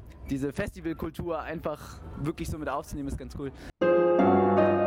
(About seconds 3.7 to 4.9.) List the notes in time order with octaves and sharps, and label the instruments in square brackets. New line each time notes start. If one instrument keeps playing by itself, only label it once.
[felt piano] F3 [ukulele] G#4 C5
[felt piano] G2 C#4 F#4 [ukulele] F5
[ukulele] D#4 F4 D#5